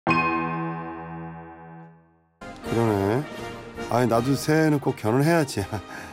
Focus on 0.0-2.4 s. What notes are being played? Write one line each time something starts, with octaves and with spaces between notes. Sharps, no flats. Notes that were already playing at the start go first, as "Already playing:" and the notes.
E2 C6 D#7